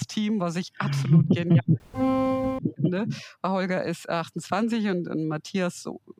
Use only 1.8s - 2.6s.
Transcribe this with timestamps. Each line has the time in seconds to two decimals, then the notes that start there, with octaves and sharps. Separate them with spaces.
1.97 C4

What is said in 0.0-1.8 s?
Team, was ich absolut genial